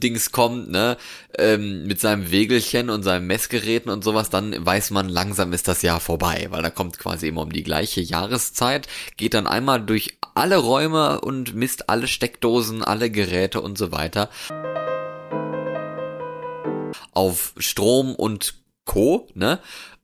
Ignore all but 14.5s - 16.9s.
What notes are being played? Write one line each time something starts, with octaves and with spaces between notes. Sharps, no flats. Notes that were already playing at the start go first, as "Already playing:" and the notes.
Already playing: D#3 D#5
C5
D#5
C5
D#3 A3 C4 B4
C5
C5
D#5
C5
B4
B4
D#3 G3 B3 A4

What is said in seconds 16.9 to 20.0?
auf Strom und Co., ne?